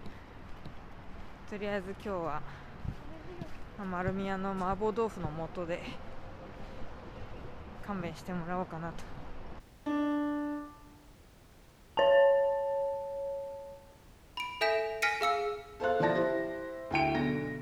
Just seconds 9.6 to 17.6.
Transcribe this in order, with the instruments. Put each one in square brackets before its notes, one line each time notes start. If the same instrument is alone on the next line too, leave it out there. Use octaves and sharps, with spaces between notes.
[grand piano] D4
[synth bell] C#5 A5
[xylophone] B5 D7
A4 E5 G#5 G6 B6 E7
G#5 F6 A#6 B6 C#7 D#7
G#4 F5 E6 C#7
[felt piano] A4 C5 F5 F#6
F3 E4 D5 A5 A#6
E4 G4 C5
D2 E4 G5 D7
B1 D3 A#6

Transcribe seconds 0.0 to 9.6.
とりあえず今日は、丸宮の麻婆豆腐の素で勘弁してもらおうかなと。